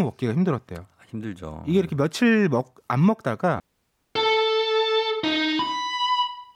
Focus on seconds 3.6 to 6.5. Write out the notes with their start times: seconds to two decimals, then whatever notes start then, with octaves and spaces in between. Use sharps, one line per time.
4.16 A4
5.24 D#4
5.59 B5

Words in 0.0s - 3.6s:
먹기가 힘들었대요. 힘들죠. 이게 이렇게 며칠 먹, 안 먹다가